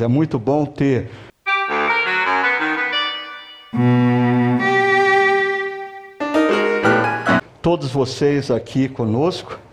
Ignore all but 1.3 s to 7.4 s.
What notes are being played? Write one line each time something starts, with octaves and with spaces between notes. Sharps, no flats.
G4
D2
A#4
F#3
F#2
B3
D#3
B3
D5
B2
G4
D4
D#4 A#4
G#3 F#4 A#4
A#1 A2 B3 G4 F6 F#6
G#5
B1 F#2 C#4 E5 F#6